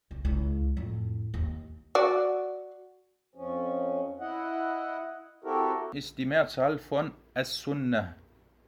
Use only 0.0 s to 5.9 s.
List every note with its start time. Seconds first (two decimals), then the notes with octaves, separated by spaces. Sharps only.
0.11 C2
0.25 C#2 E4
0.77 F2 A2
1.34 D#2
1.95 F#4 D5
3.35 F2 F3 C#4
4.20 E4 D#5 F#5
5.44 C4 E4 F#4 G4 A4 A#4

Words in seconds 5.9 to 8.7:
ist die Mehrzahl von As-Sunnah.